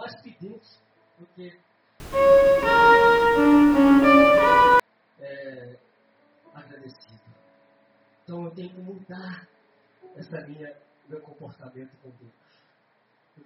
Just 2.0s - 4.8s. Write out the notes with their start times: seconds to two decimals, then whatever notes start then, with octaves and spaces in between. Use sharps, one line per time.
2.14 C#5
2.65 A#4
3.36 D4
3.73 C#4
4.05 D5
4.40 B4